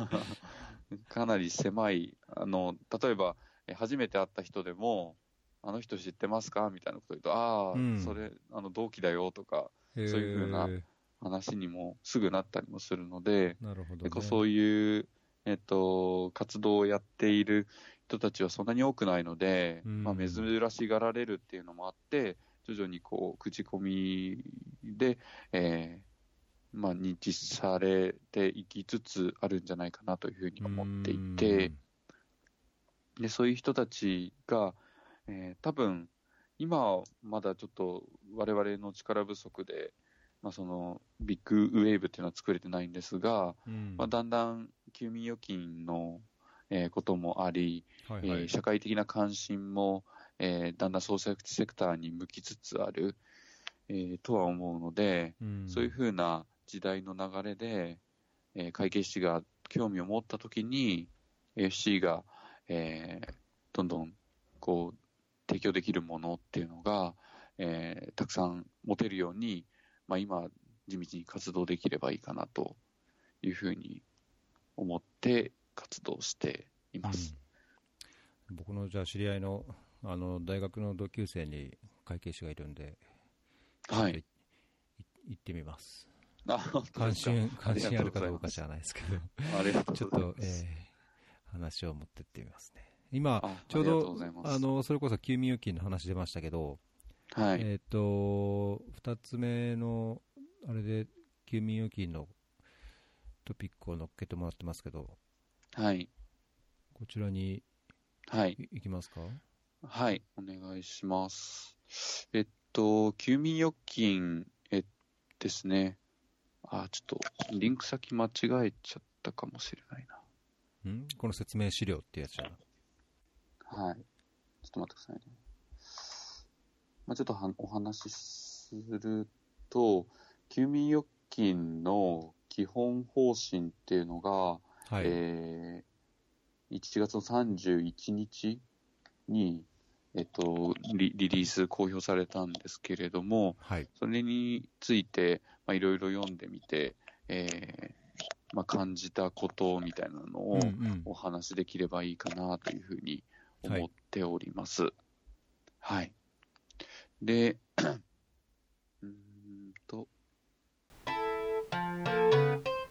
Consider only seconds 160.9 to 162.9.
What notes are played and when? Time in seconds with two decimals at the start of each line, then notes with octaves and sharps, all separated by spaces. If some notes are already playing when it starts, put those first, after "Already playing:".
161.07 E4 A4
161.72 F3
162.06 F3 A#3 A4
162.32 C#3 B3 B4
162.66 C5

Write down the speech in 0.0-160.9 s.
かなり狭い、あの、例えば、え初めて会った人でも、あの人知ってますかみたいなこと言うと、ああ、うんそれ、あの、同期だよとか、そうそういうふうな話にもすぐなったりもするので、なるほど、ね。結構そういう、えっと、活動をやっている人たちはそんなに多くないので、うん。まあ、珍しがられるっていうのもあって、徐々にこう、口コミで、えーまあ、認知されていきつつあるんじゃないかなというふうに思っていて、で、そういう人たちが、えー多分、今はまだちょっと我々の力不足で、まあ、そのビッグウェーブっていうのは作れてないんですが、うん、うんまあ、だんだん休眠預金の、えーこともあり、はいはいえー社会的な関心も、えーだんだんソーシャルセクターに向きつつある、えーとは思うので、うん。そういうふうな時代の流れで、えー会計士が興味を持ったときに、AFC が、えーどんどんこう提供できるものっていうのが、えーたくさん持てるように、まあ、今、地道に活動できればいいかなというふうに思って活動しています。うん僕のじゃあ知り合いのあの大学の同級生に会計士がいるんで、はい。行ってみます。あ関心、関心あるかどうかあじゃないですけど、りがとうちょっと。えー話を持ってってみますね。今あ、ちょうどあの、それこそ休眠預金の話出ましたけど、はい。えっ、と、二つ目の、あれで、休眠預金のトピックを乗っけてもらってますけど、はい。こちらにはい。い行きますか？はい。お願いします。えっと、休眠預金、えですね。あ、ちょっと、リンク先間違えちゃったかもしれないな。ん？この説明資料ってやつじゃん。はい。ちょっと待ってくださいね。まあ、ちょっとはお話しすると、休眠預金の基本方針っていうのが、はい。えー 1月の31日 に、えっとリ、リリース公表されたんですけれども、はい。それについて、まあ、いろいろ読んでみて、えーまあ、感じたことみたいなのをうんうんお話しできればいいかなというふうに思っております。はい。で、うーんと、ど